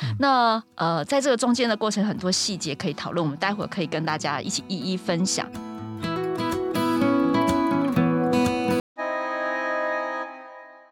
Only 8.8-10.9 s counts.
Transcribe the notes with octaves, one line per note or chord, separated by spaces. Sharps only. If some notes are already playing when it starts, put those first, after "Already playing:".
C4 D#4 E4 D#5 G#5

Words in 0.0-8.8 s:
嗯那呃，在这个中间的过程，很多细节可以讨论，我们待会儿可以跟大家一起一一分享。